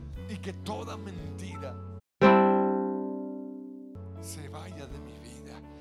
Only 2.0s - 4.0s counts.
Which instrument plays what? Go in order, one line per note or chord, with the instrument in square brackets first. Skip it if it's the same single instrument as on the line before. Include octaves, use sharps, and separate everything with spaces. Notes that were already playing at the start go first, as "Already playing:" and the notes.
[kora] G3 C4 D4 E4